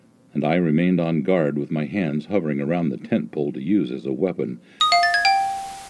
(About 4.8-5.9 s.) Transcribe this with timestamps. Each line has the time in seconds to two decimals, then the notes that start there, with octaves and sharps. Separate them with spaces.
4.81 D#6
4.92 F5
5.03 A6
5.14 G#6
5.25 G5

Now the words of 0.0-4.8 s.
and I remained on guard with my hands hovering around the tent pole to use as a weapon,